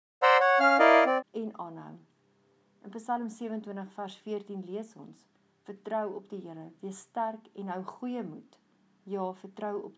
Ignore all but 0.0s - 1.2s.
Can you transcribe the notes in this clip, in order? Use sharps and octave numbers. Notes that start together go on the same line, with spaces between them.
C5 D5 F#5 A#5 C6 E6
C#5 F#5
C#4 F5 F6
E4 A#4 D5 D#5 F5
C4 D5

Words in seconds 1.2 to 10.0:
en aanhou. In Psalm 27 vers 14 lees ons: Vertrou op die Here, wees sterk en hou goeie moed. Ja, vertrou op